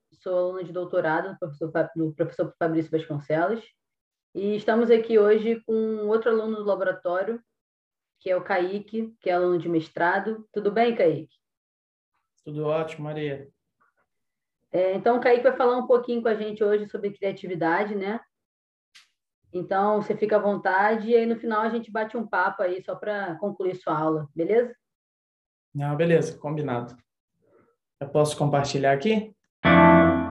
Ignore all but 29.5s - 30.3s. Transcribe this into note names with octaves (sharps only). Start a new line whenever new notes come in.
F2 E3 A3 D4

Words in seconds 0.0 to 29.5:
sou aluna de doutorado do professor, do professor Fabrício Vasconcelos. E estamos aqui hoje com outro aluno do laboratório, que é o Kaique, que é aluno de mestrado. Tudo bem, Kaique? Tudo ótimo, Maria. É, então, o Kaique vai falar um pouquinho com a gente hoje sobre criatividade, né? Então, você fica à vontade e aí no final a gente bate um papo aí só para concluir sua aula, beleza? Não, beleza, combinado. Eu posso compartilhar aqui?